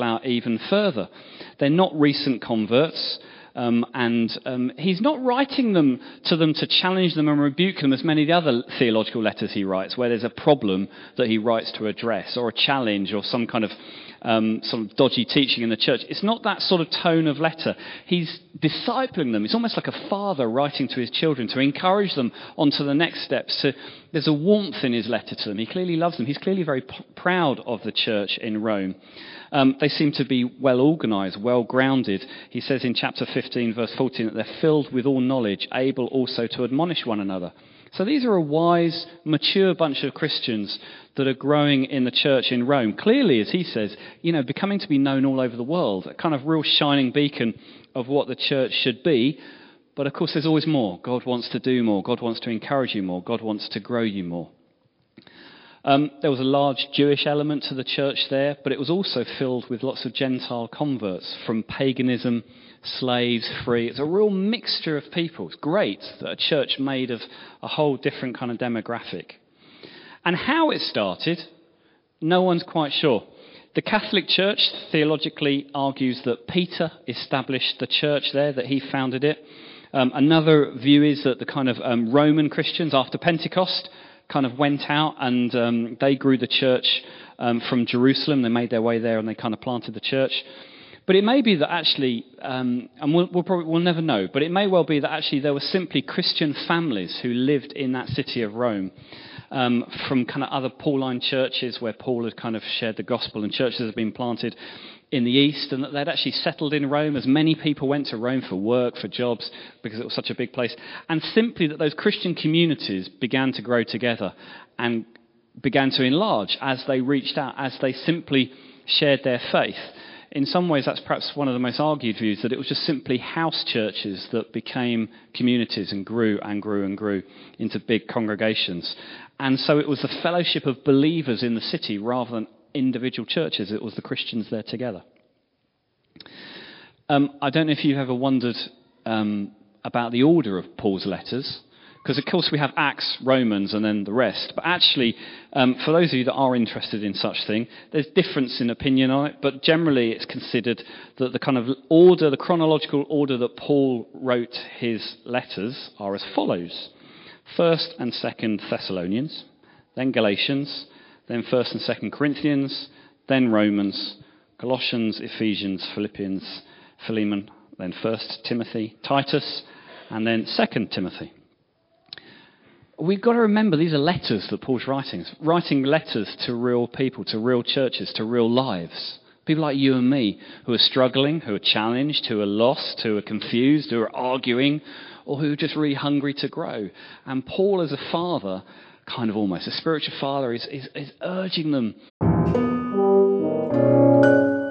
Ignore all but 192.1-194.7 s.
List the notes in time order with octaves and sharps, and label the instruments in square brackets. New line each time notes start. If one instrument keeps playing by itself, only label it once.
[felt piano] D#1 A#1 E2
B3
[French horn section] G3
A2 D#3
[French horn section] G#2 C#4 D5 [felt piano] B2 F4
[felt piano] F#6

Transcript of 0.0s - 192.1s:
out even further. They're not recent converts. Um, and um, he's not writing them to them to challenge them and rebuke them as many of the other theological letters he writes, where there's a problem that he writes to address, or a challenge, or some kind of um, sort of dodgy teaching in the church. It's not that sort of tone of letter. He's discipling them. It's almost like a father writing to his children to encourage them onto the next steps. To, there's a warmth in his letter to them. He clearly loves them. He's clearly very p- proud of the church in Rome. Um, they seem to be well organized, well grounded. He says in chapter 15, verse 14, that they're filled with all knowledge, able also to admonish one another. So these are a wise, mature bunch of Christians that are growing in the church in Rome. Clearly, as he says, you know, becoming to be known all over the world, a kind of real shining beacon of what the church should be. But of course, there's always more. God wants to do more. God wants to encourage you more. God wants to grow you more. Um, there was a large Jewish element to the church there, but it was also filled with lots of Gentile converts from paganism, slaves, free. It's a real mixture of people. It's great that a church made of a whole different kind of demographic. And how it started, no one's quite sure. The Catholic Church theologically argues that Peter established the church there, that he founded it. Um, another view is that the kind of um, Roman Christians after Pentecost kind of went out and um, they grew the church um, from Jerusalem. They made their way there and they kind of planted the church. But it may be that actually, um, and we'll, we'll, probably, we'll never know, but it may well be that actually there were simply Christian families who lived in that city of Rome. Um, from kind of other Pauline churches where Paul had kind of shared the gospel and churches had been planted in the east and that they'd actually settled in Rome as many people went to Rome for work, for jobs, because it was such a big place. And simply that those Christian communities began to grow together and began to enlarge as they reached out, as they simply shared their faith in some ways, that's perhaps one of the most argued views that it was just simply house churches that became communities and grew and grew and grew into big congregations. And so it was the fellowship of believers in the city rather than individual churches, it was the Christians there together. Um, I don't know if you've ever wondered um, about the order of Paul's letters. Because, of course, we have Acts, Romans, and then the rest. But actually, um, for those of you that are interested in such thing, there's difference in opinion on it. But generally, it's considered that the kind of order, the chronological order that Paul wrote his letters are as follows First and Second Thessalonians, then Galatians, then First and Second Corinthians, then Romans, Colossians, Ephesians, Philippians, Philemon, then First Timothy, Titus, and then Second Timothy we've got to remember these are letters that Paul's writing. Writing letters to real people, to real churches, to real lives. People like you and me who are struggling, who are challenged, who are lost, who are confused, who are arguing, or who are just really hungry to grow. And Paul, as a father, kind of almost, a spiritual father, is, is, is urging them